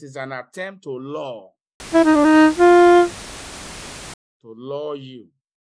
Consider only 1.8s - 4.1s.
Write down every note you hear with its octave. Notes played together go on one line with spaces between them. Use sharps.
E4
D#4
D4
D#4
F4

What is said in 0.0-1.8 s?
is an attempt to lure,